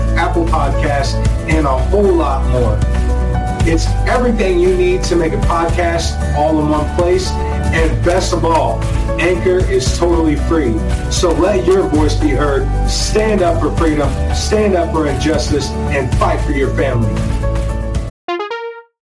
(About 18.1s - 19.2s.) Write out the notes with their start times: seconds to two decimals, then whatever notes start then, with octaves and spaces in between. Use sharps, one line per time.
18.28 F4
18.39 G#4
18.50 A#4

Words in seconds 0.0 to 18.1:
Apple Podcasts, and a whole lot more. It's everything you need to make a podcast all in one place. And best of all, Anchor is totally free. So let your voice be heard. Stand up for freedom, stand up for injustice, and fight for your family.